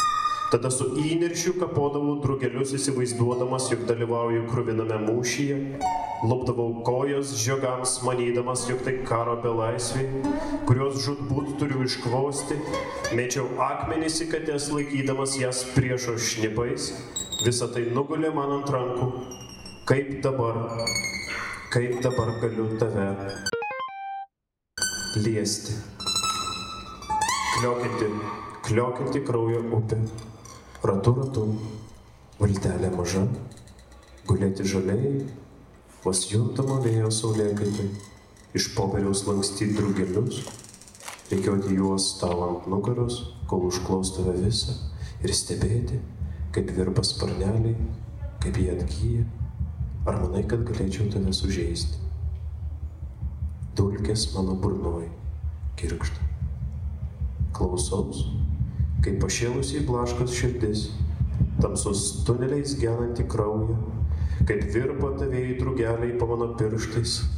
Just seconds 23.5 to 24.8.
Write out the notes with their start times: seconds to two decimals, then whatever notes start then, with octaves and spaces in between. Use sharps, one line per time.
23.53 A#4
23.62 G#5
23.71 C5
23.80 C6
23.88 G5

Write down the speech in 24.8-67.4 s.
liesti. Kliokinti, kliokinti kraujo upė, ratu ratu, valtelė maža, gulėti žaliai, vos juntamo vėjo saulėkaitai, iš popieriaus lankstyti drugelius, reikiuoti juos tau ant nugaros, kol užklaus tave visą ir stebėti, kaip virpa sparneliai, kaip jie atgyja. Ar manai, kad galėčiau tave sužeisti? dulkės mano burnoj kirkšta. Klausaus, kaip pašėlusiai blaškos širdis, tamsus tuneliais genanti kraują, kaip virpa tavėjai drugeliai po mano pirštais,